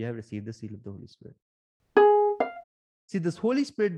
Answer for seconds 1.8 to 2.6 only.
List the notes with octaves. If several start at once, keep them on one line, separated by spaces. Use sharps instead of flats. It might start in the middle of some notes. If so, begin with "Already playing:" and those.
G#4
F5